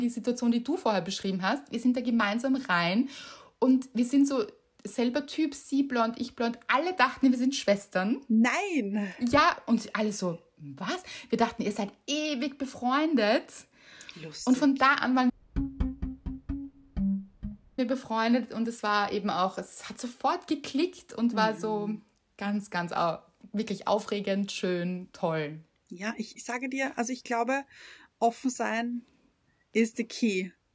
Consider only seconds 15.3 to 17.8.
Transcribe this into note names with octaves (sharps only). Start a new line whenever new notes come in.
C#4
C4
C4
C4
C#4
G3
G#3